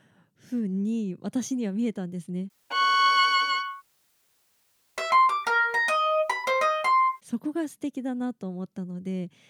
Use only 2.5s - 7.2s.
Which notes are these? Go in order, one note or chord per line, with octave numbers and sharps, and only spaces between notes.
C#6 F#6
E5
C6
D6
A#4
A#5
D#5
B5
C5
D#5
C6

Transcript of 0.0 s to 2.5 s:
風に私には見えたんですね。